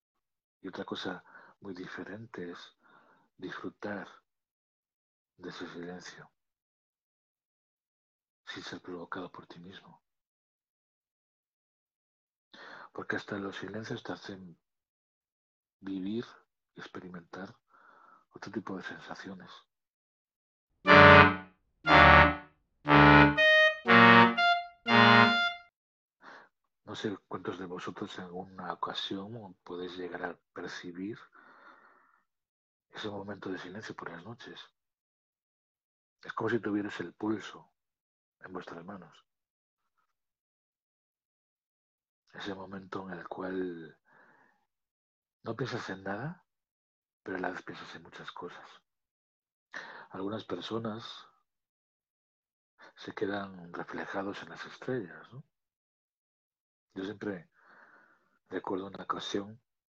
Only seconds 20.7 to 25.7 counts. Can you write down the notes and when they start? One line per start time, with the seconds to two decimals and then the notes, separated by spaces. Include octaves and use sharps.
20.87 F#2 D3 G#3 D5
21.87 D#2 D3 F#3 F5
22.87 D2 D3 G#3
23.37 D#5
23.87 A#2 F#3 A#3
24.37 F5
24.87 A#2 G#3 F5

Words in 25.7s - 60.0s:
No sé cuántos de vosotros en alguna ocasión podéis llegar a percibir ese momento de silencio por las noches. Es como si tuvieras el pulso en vuestras manos. Ese momento en el cual no piensas en nada, pero a la vez piensas en muchas cosas. Algunas personas se quedan reflejados en las estrellas, ¿no? Yo siempre recuerdo una ocasión,